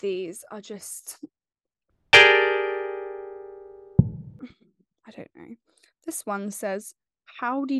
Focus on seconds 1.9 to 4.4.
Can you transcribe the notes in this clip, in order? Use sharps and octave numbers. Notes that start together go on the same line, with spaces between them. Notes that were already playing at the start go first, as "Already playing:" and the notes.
G4 G#4 A#4 D5 G5 A5